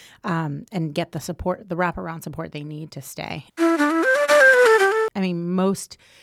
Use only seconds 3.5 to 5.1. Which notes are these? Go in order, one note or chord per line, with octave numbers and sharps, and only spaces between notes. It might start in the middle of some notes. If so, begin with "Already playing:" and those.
E4
D4
E4
C5
D5
D5
C5
B4
A4
G4
A4